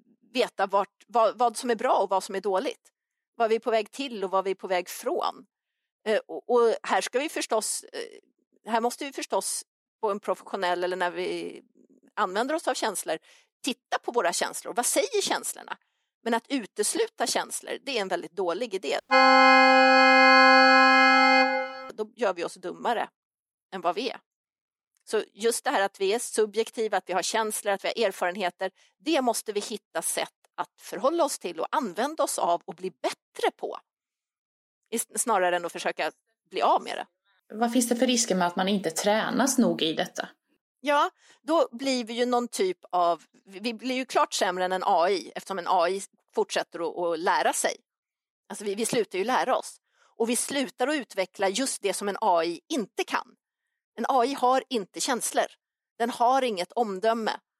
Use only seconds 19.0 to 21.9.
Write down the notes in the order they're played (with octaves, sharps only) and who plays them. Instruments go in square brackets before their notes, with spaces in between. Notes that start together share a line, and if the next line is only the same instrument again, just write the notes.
[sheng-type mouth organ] C4 G#5 C6 F#6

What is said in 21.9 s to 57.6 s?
Då gör vi oss dummare än vad vi är. Så just det här att vi är subjektiva, att vi har känslor, att vi har erfarenheter, det måste vi hitta sätt att förhålla oss till och använda oss av och bli bättre på. Snarare än att försöka bli av med det. Vad finns det för risker med att man inte tränas nog i detta? Ja, då blir vi ju någon typ av, vi blir ju klart sämre än en AI eftersom en AI fortsätter att, att lära sig. Alltså vi, vi slutar ju lära oss och vi slutar att utveckla just det som en AI inte kan. En AI har inte känslor. Den har inget omdöme.